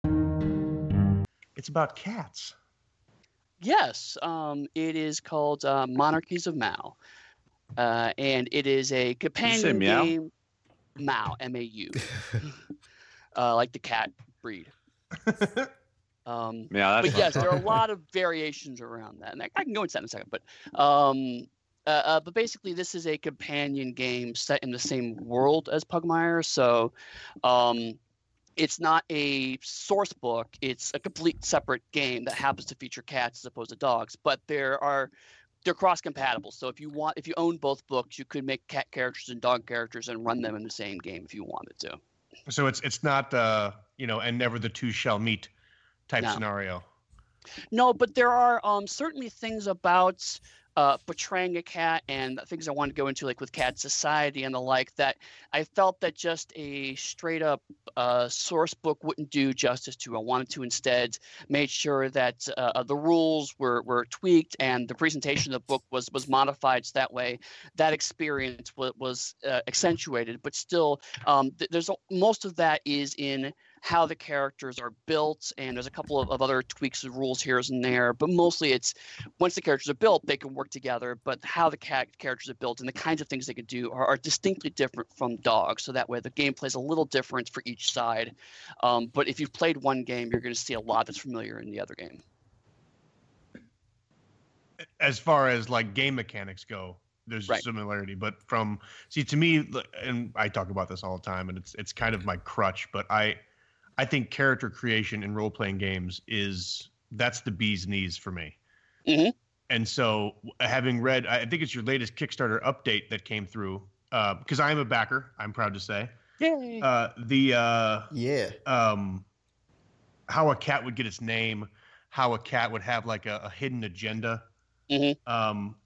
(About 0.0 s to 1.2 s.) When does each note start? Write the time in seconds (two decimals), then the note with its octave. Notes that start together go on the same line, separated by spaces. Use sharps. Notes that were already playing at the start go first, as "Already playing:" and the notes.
0.04 E2 D#3
0.40 E1 D3 G3
0.90 G2